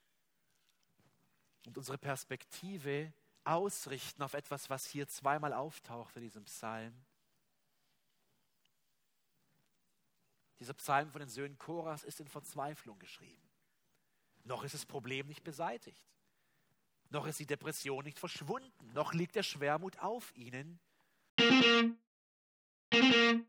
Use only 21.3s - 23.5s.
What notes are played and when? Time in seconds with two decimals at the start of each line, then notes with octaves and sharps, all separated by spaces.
21.39 A#3
21.51 C4
21.61 A#3
22.93 A#3
23.02 C4
23.11 A#3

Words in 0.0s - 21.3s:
und unsere Perspektive ausrichten auf etwas, was hier zweimal auftaucht in diesem Psalm. Dieser Psalm von den Söhnen Koras ist in Verzweiflung geschrieben. Noch ist das Problem nicht beseitigt. Noch ist die Depression nicht verschwunden. Noch liegt der Schwermut auf ihnen.